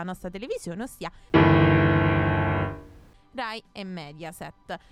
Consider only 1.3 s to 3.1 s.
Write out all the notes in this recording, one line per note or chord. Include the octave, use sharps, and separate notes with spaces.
G1 D#2 E3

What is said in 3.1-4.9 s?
Rai e Mediaset.